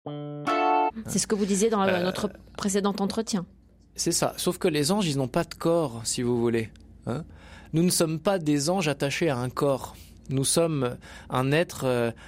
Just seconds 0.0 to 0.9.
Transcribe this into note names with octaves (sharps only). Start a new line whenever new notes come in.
D3
D4 F4 F#4 A4 E5